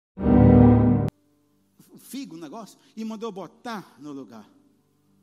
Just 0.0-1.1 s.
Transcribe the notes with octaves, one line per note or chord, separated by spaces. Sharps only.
A1 D2 D3 D#3 G3 B3